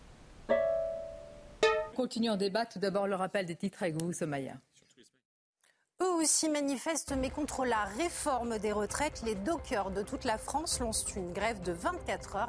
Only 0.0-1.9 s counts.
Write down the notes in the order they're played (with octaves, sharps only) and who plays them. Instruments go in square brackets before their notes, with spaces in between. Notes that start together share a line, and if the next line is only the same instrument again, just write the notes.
[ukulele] C#5 D5 E5
[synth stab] A4 D#5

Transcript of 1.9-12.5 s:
continue en débat. Tout d'abord, le rappel des titres avec vous, Somaya. Eux aussi manifestent, mais contre la réforme des retraites, les dockers de toute la France lancent une grève de 24 heures